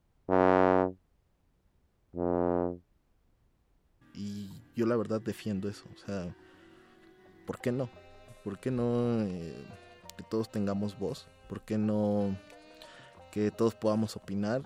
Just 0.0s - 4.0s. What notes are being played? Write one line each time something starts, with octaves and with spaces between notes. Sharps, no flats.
F#2
F2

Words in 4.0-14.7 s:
Y yo la verdad defiendo eso, o sea, ¿por qué no? ¿Por qué no eh, que todos tengamos voz? ¿Por qué no que todos podamos opinar?